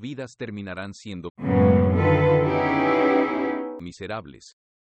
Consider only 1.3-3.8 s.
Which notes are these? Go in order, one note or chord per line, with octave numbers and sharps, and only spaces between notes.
F#2 A2 C#3 G#3 A#3 B3
D3 D#3 F4 A4 B4
B3 C#4 D#4 E4 G4 G#4